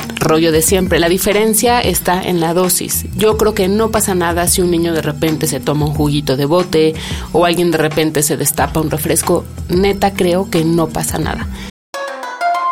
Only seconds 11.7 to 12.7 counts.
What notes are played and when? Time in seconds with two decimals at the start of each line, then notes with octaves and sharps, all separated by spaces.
11.94 C#5
12.08 C4
12.23 B4
12.41 F5
12.54 C6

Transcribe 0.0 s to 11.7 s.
rollo de siempre. La diferencia está en la dosis. Yo creo que no pasa nada si un niño de repente se toma un juguito de bote o alguien de repente se destapa un refresco. Neta creo que no pasa nada.